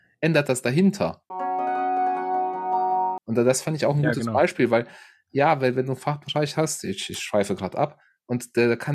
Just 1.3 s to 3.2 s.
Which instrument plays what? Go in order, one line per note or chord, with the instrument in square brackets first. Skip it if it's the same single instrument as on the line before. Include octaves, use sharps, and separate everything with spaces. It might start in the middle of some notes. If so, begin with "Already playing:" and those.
Already playing: [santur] F#3
C#4 C#5
C#4 D#5
F#5
C#4 D#5
A#3 F#5
G#5
F#3 F#5
D#4
F#3
A#3 A#5
F#3